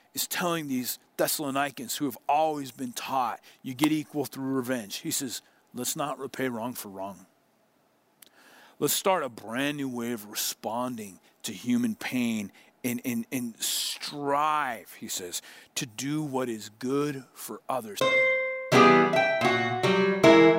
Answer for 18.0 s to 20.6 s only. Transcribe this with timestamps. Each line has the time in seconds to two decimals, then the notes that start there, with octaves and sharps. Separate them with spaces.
18.01 C5
18.72 E3 G3 A#3 B3 G4 G#4
19.13 E5 G5
19.41 A#2 F#4
19.83 F#3 G3
20.23 E3 G#3 E4 A#4